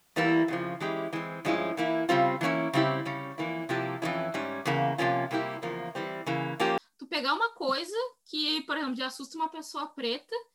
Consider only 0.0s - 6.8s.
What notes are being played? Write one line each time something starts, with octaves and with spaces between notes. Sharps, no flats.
E2 E3 G3 A#3 E4
F2 C#3 F3
E3 G#3 C#4 E4 G4
E3 G#3 C4
G2 F3 G#3 C#4 E4
E3 A#3 E4
C#3 G3 C4 F4
E3 A#3 C#4 E4
C#3 G3 C4 E4 G4
C#3 G3 C#4
F2 E3 A#3 E4
C3 F3 A#3 E4 G4
F2 E3 G#3 C#4 E4
G#2 G3 C#4
E2 C#3 A#3
C3 F3 A#3 C#4 F4
C3 G3 A#3 E4 G4
E2 C#3 F3 A#3
E3 G3 C4
C#3 E3 A#3
F3 A#3 C#4 G4